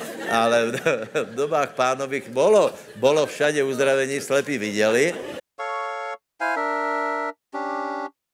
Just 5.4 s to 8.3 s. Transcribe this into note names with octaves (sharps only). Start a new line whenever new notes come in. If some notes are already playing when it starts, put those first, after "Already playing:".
A4 C#5 F5 C#6
E4 C5 F5 G#5
D4 A#4 E5
C#4 D4 G4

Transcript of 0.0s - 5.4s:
ale v dobách pánových bolo, bolo všade uzdravení, slepí viděli,